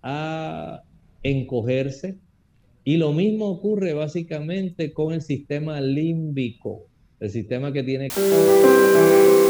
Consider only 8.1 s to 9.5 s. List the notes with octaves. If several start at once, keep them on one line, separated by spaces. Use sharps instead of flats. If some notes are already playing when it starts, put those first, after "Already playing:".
G3
E3
G4
C4
G3
E3
G4
C4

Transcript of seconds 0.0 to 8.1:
a encogerse y lo mismo ocurre básicamente con el sistema límbico, el sistema que tiene